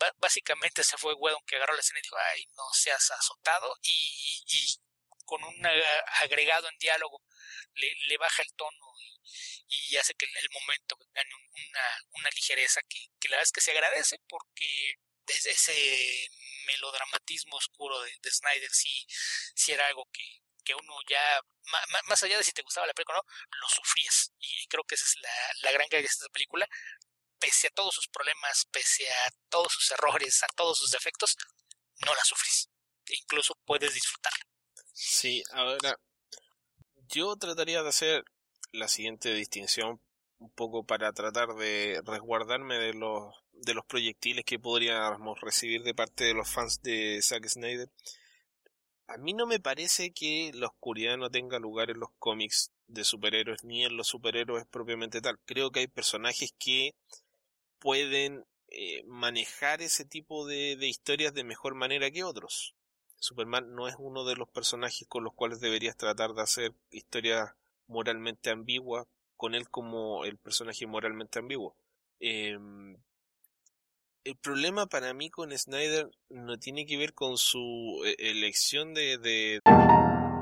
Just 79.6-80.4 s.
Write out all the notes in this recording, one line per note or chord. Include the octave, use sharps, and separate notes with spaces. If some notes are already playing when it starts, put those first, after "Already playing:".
E2 B2 G3 A#3 A5
A#5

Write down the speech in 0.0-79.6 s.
básicamente se fue Wedon que agarró la escena y dijo ay no seas azotado y, y con un agregado en diálogo le, baja el tono y, hace que el momento gane una, ligereza que, la verdad es que se agradece porque desde ese melodramatismo oscuro de, Snyder sí, sí era algo que, que uno ya, más allá de si te gustaba la película o no, lo sufrías. Y creo que esa es la, la gran gracia de esta película. Pese a todos sus problemas, pese a todos sus errores, a todos sus defectos, no la sufres. E incluso puedes disfrutarla. Sí, ahora yo trataría de hacer la siguiente distinción un poco para tratar de resguardarme de los de los proyectiles que podríamos recibir de parte de los fans de Zack Snyder. A mí no me parece que la oscuridad no tenga lugar en los cómics de superhéroes ni en los superhéroes propiamente tal. Creo que hay personajes que pueden eh, manejar ese tipo de historias de mejor manera que otros. Superman no es uno de los personajes con los cuales deberías tratar de hacer historias moralmente ambiguas con él como el personaje moralmente ambiguo. Em, el problema para mí con Snyder no tiene que ver con su e, elección de,